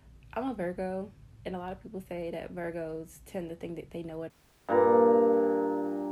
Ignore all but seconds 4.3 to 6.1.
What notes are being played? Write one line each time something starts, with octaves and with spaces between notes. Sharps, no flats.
G2 A#2 A#5